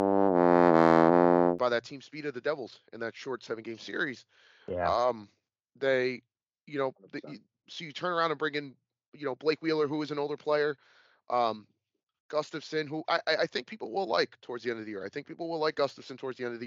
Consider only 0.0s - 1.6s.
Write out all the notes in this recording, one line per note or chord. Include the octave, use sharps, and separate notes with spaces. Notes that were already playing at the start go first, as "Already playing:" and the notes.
Already playing: G2
F2
E2
F2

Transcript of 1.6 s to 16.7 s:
by that team speed of the Devils in that short seven game series. Yeah. Um, they, you know, the, so you turn around and bring in, you know, Blake Wheeler, who is an older player. Um, Gustafsson, who I, I think people will like towards the end of the year. I think people will like Gustafsson towards the end of the